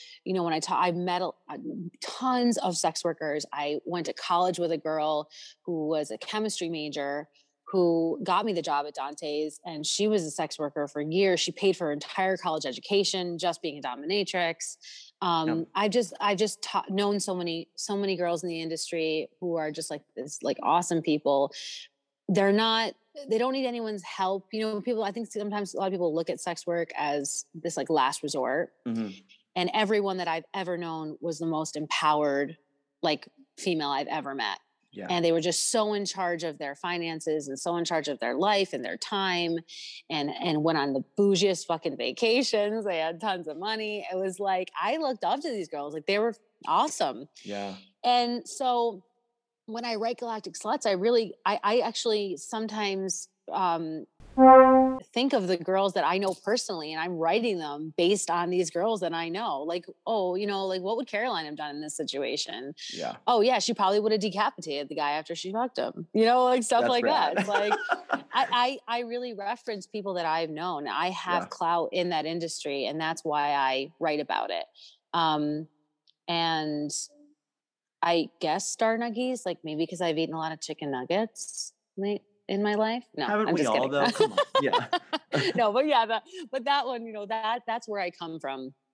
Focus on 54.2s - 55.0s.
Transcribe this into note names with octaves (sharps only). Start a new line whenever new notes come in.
C4